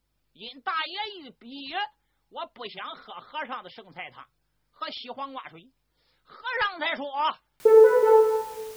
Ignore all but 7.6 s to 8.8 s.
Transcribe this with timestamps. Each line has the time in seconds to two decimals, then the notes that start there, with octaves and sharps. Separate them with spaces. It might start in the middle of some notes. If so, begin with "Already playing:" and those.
7.65 A4
7.84 B4
8.03 A4